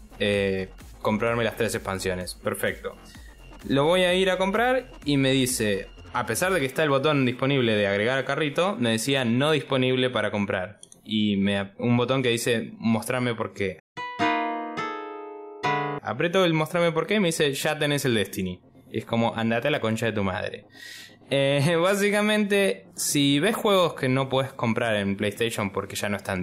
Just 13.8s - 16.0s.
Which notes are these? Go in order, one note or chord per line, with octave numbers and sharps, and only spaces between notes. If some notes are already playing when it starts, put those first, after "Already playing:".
B4
A#3 D#4 F4 B4
G#4 A4
D3 G#3 C#4 B4 F5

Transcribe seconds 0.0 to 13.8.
eh, comprarme las tres expansiones. Perfecto. Lo voy a ir a comprar y me dice, a pesar de que está el botón disponible de agregar al carrito, me decía no disponible para comprar y me, un botón que dice mostrarme por qué.